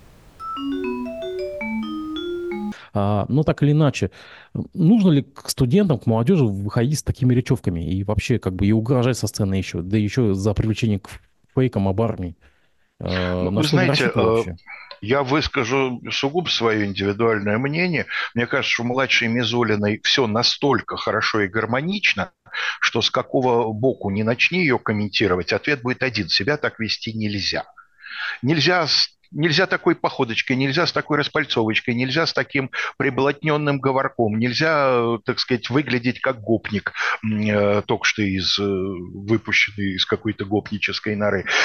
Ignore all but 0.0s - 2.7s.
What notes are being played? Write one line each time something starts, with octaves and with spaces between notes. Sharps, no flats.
E6
C#4
F#4
B3
E5
F#4
D5
A3
D#4
F4
G#3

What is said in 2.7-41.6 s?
А, но так или иначе, нужно ли к студентам, к молодежи выходить с такими речевками и вообще как бы и угрожать со сцены еще, да еще за привлечение к фейкам об армии? Ну, вы знаете, я выскажу сугубо свое индивидуальное мнение. Мне кажется, что у младшей Мизулиной все настолько хорошо и гармонично, что с какого боку не начни ее комментировать, ответ будет один. Себя так вести нельзя. Нельзя Нельзя такой походочкой, нельзя с такой распальцовочкой, нельзя с таким приблотненным говорком, нельзя, так сказать, выглядеть как гопник, э, только что из, э, выпущенный из какой-то гопнической норы.